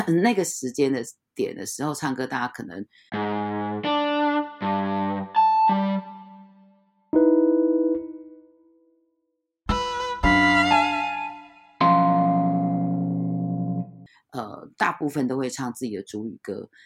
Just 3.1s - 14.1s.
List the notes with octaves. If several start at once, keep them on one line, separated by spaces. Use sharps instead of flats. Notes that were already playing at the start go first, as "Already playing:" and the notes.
G#2
D4
G2
A5
G3
D#4 E4 B4
F4 B4 E6
F#2 D4 F5 B5
G#5 A5 D#7
B1 F3 C#4 F5 A#5 C6